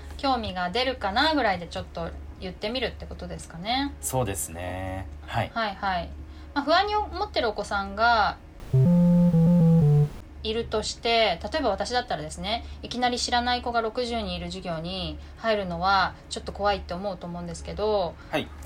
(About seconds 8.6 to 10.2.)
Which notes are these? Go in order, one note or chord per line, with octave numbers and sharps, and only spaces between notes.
C3
F3
E3
F3
E3
D3